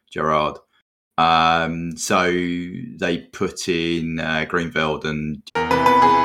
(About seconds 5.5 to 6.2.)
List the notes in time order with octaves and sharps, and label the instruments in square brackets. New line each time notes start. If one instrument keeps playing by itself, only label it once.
[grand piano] E2 A#4
C3 E3 B4
E2 B4
C3 E3 G#4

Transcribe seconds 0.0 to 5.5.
Gerard. Um, so they put in uh, Greenfield and,